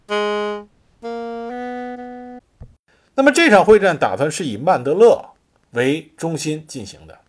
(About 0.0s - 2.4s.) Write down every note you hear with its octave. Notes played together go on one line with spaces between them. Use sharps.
G#3
A#3
B3
B3